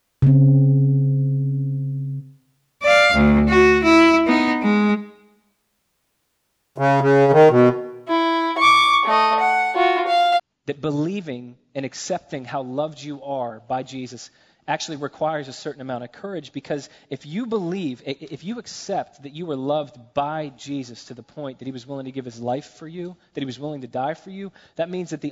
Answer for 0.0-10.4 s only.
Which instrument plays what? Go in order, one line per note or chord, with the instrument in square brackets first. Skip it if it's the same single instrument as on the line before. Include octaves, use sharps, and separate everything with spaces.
[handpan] C#3 C4
[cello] D5 F5
D2
F#4
E4
B3 D#4
G#3
[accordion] C#3
C#3
D#3
B2
[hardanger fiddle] E4
C#6 D6
A3 D#5
F#5
F4 F#4
F5